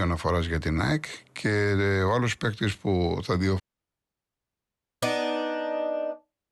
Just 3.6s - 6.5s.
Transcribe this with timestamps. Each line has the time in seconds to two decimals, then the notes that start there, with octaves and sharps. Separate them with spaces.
5.02 B3 D4 D#4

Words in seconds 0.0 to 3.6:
αναφοράς για την ΑΕΚ. Και ε, ο άλλος παίκτης που θα